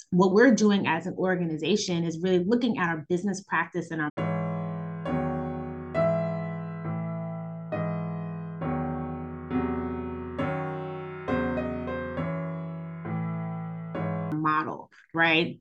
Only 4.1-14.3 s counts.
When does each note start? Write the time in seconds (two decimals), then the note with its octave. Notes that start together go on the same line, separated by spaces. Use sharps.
4.17 G#2 E3 C#5
5.05 E2 D#3 F#3 C#5
5.95 G#2 E3 E5
6.84 A2 E3
7.72 G#2 E3 D#5
8.61 E2 D#3 F#3 C#5
9.51 E2 C3 F#3
10.39 F#2 D#3 F#3 C#5
11.28 E2 C#3 F#3 C5
11.57 D#5
11.87 C5
12.17 F#2 E3 C#5
13.05 A2 E3
13.95 G#2 E3 C#5